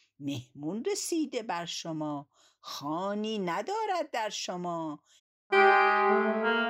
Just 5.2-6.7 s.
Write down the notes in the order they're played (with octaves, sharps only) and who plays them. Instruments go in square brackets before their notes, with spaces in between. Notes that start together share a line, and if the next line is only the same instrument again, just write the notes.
[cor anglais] G#3 [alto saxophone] G4
[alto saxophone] A3
[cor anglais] A#3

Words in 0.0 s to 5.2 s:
مهمون رسیده بر شما خانی ندارد در شما